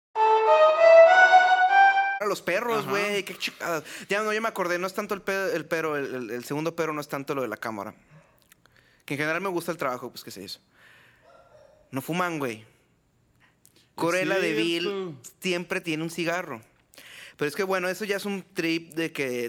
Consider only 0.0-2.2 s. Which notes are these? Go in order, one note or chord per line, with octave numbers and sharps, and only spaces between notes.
A4
D#5
E5
F#5
G5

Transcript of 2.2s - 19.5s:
a los perros, güey. Ya no, ya me acordé. No es tanto el, pe- el pero, el, el- el segundo pero no es tanto lo de la cámara. Que en general me gusta el trabajo, pues que se hizo. No fuman, güey. Cruella de Vil siempre tiene un cigarro. Pero es que bueno, eso ya es un trip de que